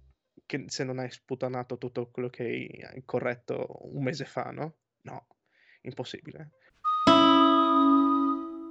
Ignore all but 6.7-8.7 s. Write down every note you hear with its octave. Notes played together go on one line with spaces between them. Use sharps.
D#6
C#4 E4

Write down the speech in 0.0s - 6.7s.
che se non hai sputanato tutto quello che hai corretto un mese fa, no? No, impossibile.